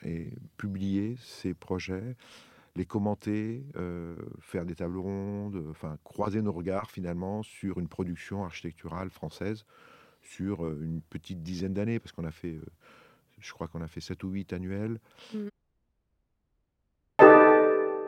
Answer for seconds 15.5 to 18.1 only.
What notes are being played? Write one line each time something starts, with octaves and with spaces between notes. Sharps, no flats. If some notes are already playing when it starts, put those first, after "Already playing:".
D#4 G4 A4 B4 D#5 A5